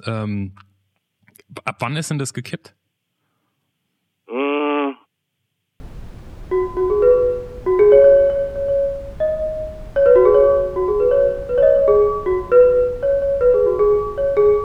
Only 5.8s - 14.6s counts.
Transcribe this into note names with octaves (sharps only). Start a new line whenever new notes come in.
F#4
F#4
G#4
B4
F#4
G#4
C#5
C#5
C#5
C#5
C#5
C#5
D#5
C#5
B4
F#4
G#4
C#5
F#4
G#4
B4
C#5
B4
C#5
D#5
C#5
G#4
F#4
B4
C#5
C#5
B4
G#4
F#4
G#4
C#5
G#4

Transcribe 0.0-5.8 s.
Ähm, ab wann ist denn das gekippt? Mm,